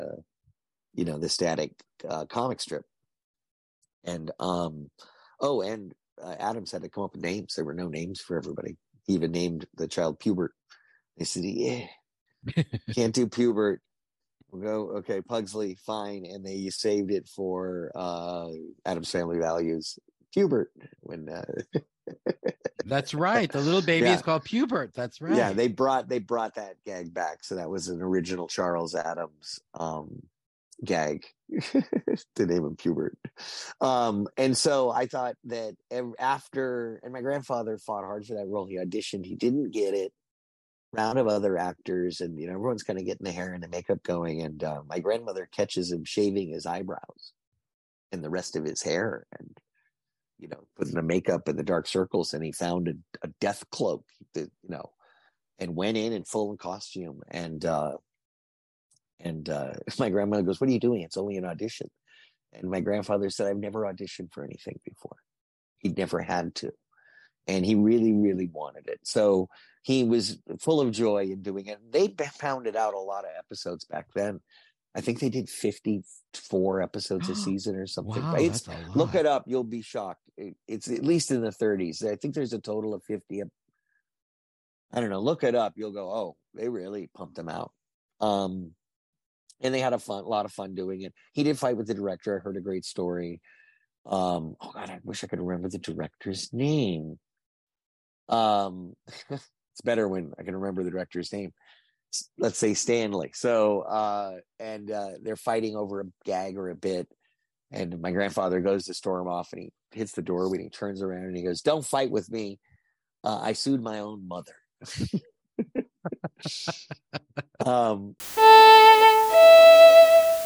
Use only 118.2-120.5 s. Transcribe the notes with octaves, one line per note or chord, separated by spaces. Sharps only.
A4
E5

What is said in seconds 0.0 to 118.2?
uh, you know, the static uh, comic strip. And um, oh, and uh, Addams had to come up with names. There were no names for everybody. He even named the child Pubert. They said, "Yeah, can't do Pubert." We'll go okay, Pugsley, fine. And they saved it for uh, Addams Family Values. Pubert when uh, That's right. The little baby yeah. is called Pubert. That's right. Yeah, they brought they brought that gag back. So that was an original Charles Addams um, gag to name him Pubert. Um, and so I thought that after, and my grandfather fought hard for that role. He auditioned, he didn't get it. Round of other actors, and you know everyone's kind of getting the hair and the makeup going. And uh, my grandmother catches him shaving his eyebrows and the rest of his hair, and you know, putting the makeup and the dark circles, and he found a, a death cloak, that, you know, and went in in full costume. And uh, and uh, my grandmother goes, "What are you doing? It's only an audition." And my grandfather said, "I've never auditioned for anything before. He'd never had to." And he really, really wanted it. So he was full of joy in doing it. They pounded out a lot of episodes back then I think they did 54 episodes a season or something. Wow, it's, look it up. You'll be shocked. It, it's at least in the 30s. I think there's a total of 50. I don't know. Look it up. You'll go, oh, they really pumped them out. Um, and they had a fun, a lot of fun doing it. He did fight with the director. I heard a great story. Um, oh God, I wish I could remember the director's name. Um, it's better when I can remember the director's name let's say Stanley. So, uh, and uh, they're fighting over a gag or a bit. And my grandfather goes to storm off and he hits the door when he turns around and he goes, Don't fight with me. Uh, I sued my own mother. um,